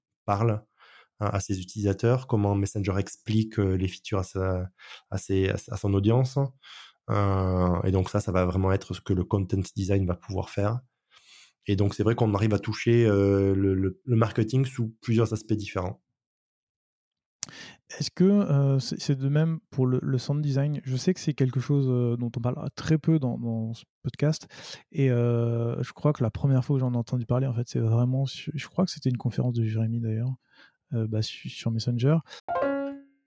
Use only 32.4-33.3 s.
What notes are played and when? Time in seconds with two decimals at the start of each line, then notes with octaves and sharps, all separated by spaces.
32.48 F5
32.55 C5
32.62 C#4